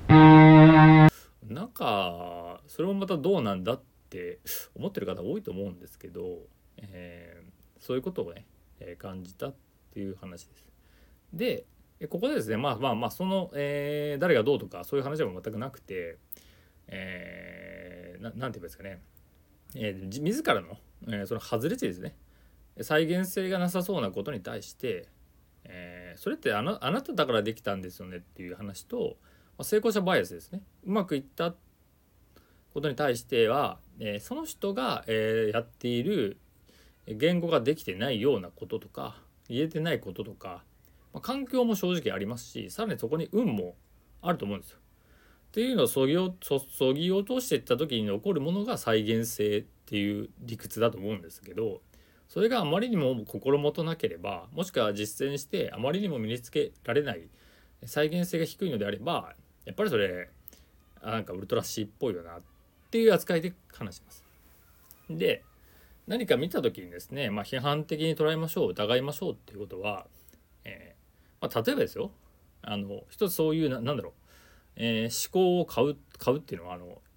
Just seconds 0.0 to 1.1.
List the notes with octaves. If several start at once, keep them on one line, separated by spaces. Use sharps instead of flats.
D#3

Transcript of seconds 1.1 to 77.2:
なんかそれもまたどうなんだっって思ってる方多いと思うんですけど、えー、そういうことをね、えー、感じたっていう話です。でここでですねまあまあまあその、えー、誰がどうとかそういう話は全くなくて、えー、ななんて言うんですかね、えー、自らの、えー、その外れ値ですね。再現性がなさそうなことに対して、えー、それってあのあなただからできたんですよねっていう話と、まあ、成功者バイアスですね。うまくいったことに対しては、えー、その人が、えー、やっている言語ができてないようなこととか言えてないこととか、まあ、環境も正直ありますしさらにそこに運もあると思うんですよ。っていうのをそぎをそぎ落としていった時に残るものが再現性っていう理屈だと思うんですけどそれがあまりにも心もとなければもしくは実践してあまりにも身につけられない再現性が低いのであればやっぱりそれ なんかウルトラ C っぽいよなっ ていう扱いで話します。で何か見た時にですね、まあ、批判的に捉えましょう疑いましょうっていうことは、え、まあ、例えばですよあの一つそういうななんだろう、えー、思考を買う買うっていうのはあの、